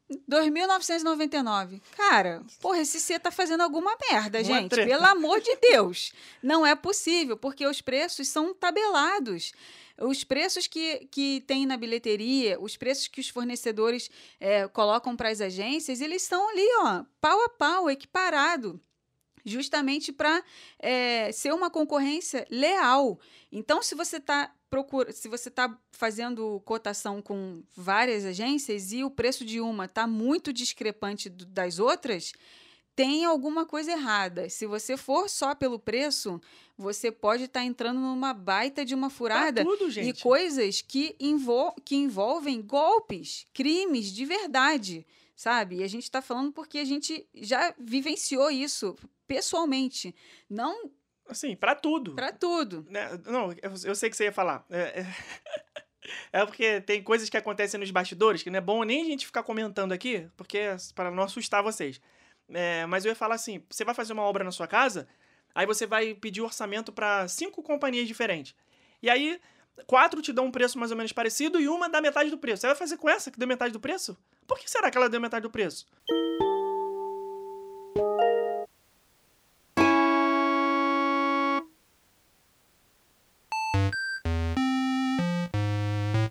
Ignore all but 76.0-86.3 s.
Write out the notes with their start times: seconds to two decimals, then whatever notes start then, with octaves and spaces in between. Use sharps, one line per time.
76.07 E4 A#4 G7
76.40 G4 A5
77.96 G#4 D#5
78.19 A#4 F5
79.77 C#4 E4 G#5
83.52 A5
83.74 G2
83.93 G6
84.25 E2
84.57 C4
85.19 F3
85.54 G#2
86.14 A2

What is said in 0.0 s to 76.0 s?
2.999. Cara, porra, esse C tá fazendo alguma merda, Uma gente. treta. Pelo amor de Deus. Não é possível, porque os preços são tabelados. Os preços que, que tem na bilheteria, os preços que os fornecedores é, colocam para as agências, eles estão ali, ó, pau a pau, equiparado justamente para é, ser uma concorrência leal. Então, se você está procura, se você está fazendo cotação com várias agências e o preço de uma está muito discrepante das outras, tem alguma coisa errada. Se você for só pelo preço, você pode estar entrando numa baita de uma furada Tá tudo, e coisas que, envol que envolvem golpes, crimes de verdade, sabe? E a gente está falando porque a gente já vivenciou isso pessoalmente, não Assim, pra tudo. para tudo. Né? Não, eu, eu sei que você ia falar. É, é... é porque tem coisas que acontecem nos bastidores que não é bom nem a gente ficar comentando aqui, porque é para não assustar vocês. É, mas eu ia falar assim: você vai fazer uma obra na sua casa, aí você vai pedir orçamento para cinco companhias diferentes. E aí, quatro te dão um preço mais ou menos parecido e uma dá metade do preço. Você vai fazer com essa que deu metade do preço? Por que será que ela deu metade do preço?